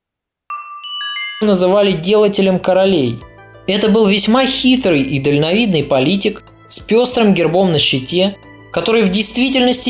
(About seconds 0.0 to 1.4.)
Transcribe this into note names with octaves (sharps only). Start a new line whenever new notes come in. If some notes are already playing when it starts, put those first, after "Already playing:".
D6
F#7
G#6
C7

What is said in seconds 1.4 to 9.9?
называли делателем королей. Это был весьма хитрый и дальновидный политик, с пестрым гербом на щите, который в действительности